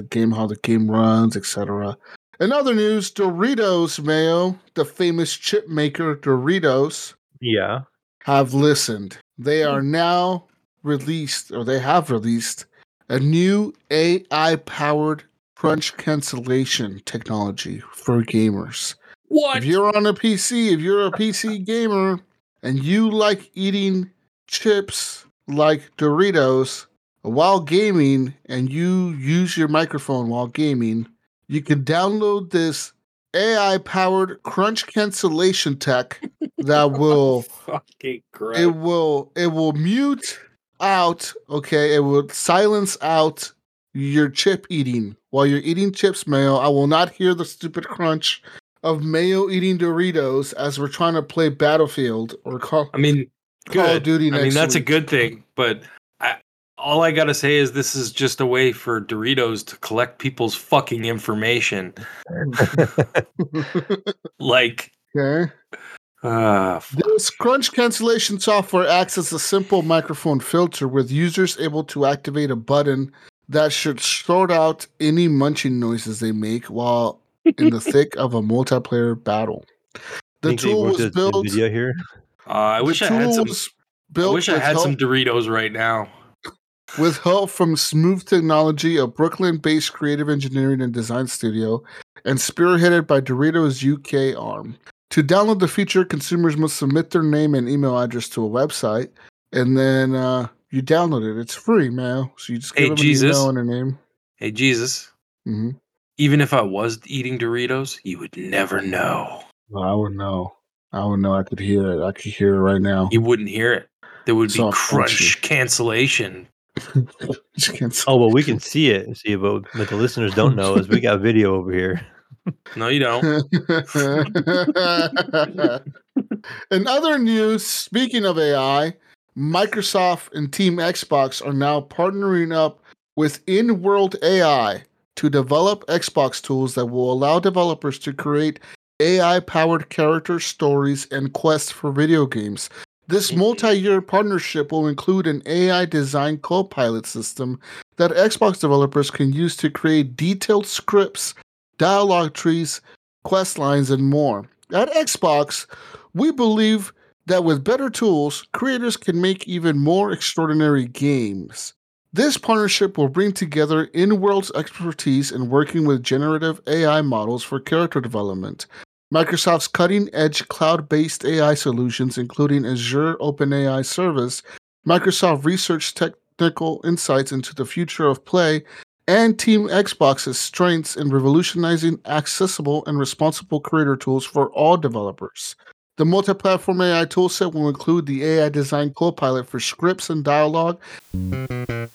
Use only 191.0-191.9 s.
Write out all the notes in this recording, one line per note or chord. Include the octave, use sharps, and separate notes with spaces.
F#2
C3
B2
A#2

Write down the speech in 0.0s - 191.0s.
game, how the game runs, etc. In other news, Doritos Mayo, the famous chip maker Doritos, Yeah. have listened. They are now released, or they have released, a new AI powered crunch cancellation technology for gamers. What? If you're on a PC, if you're a PC gamer and you like eating chips like Doritos while gaming and you use your microphone while gaming, you can download this AI powered crunch cancellation tech that will it will it will mute out okay it will silence out your chip eating while you're eating chips mayo i will not hear the stupid crunch of mayo eating doritos as we're trying to play battlefield or call, I mean, call good. of duty I mean, that's a good thing. But I, all I gotta say is this is just a way for Doritos to collect people's fucking information. Like, okay uh, This crunch cancellation software acts as a simple microphone filter with users able to activate a button that should sort out any munching noises they make while in the thick of a multiplayer battle. The Think tool was this built. video here. uh, I wish I had some. I wish I with had some Doritos right now. with help from Smooth Technology, a Brooklyn based creative engineering and design studio, and spearheaded by Doritos UK arm. To download the feature, consumers must submit their name and email address to a website, and then uh, you download it. It's free, man. So you just Hey, give them Jesus. an email and a name. Hey, Jesus. hmm Even if I was eating Doritos, you would never know. Well, I would know. I would know. I could hear it. I could hear it right now. You wouldn't hear it. There would be crunch crunchy. cancellation. Just can't Oh, well, we can see it. See, but what the listeners don't know is we got video over here. No, you don't. In other news, speaking of AI, Microsoft and Team Xbox are now partnering up with InWorld AI to develop Xbox tools that will allow developers to create AI powered character stories and quests for video games. This Mhm. multi year partnership will include an AI design co pilot system that Xbox developers can use to create detailed scripts, dialogue trees, quest lines, and more. At Xbox, we believe that with better tools, creators can make even more extraordinary games. This partnership will bring together InWorld's expertise in working with generative AI models for character development. Microsoft's cutting edge cloud based AI solutions, including Azure OpenAI Service, Microsoft Research technical insights into the future of play, and Team Xbox's strengths in revolutionizing accessible and responsible creator tools for all developers. The multi platform AI toolset will include the AI Design Copilot for scripts and dialogue,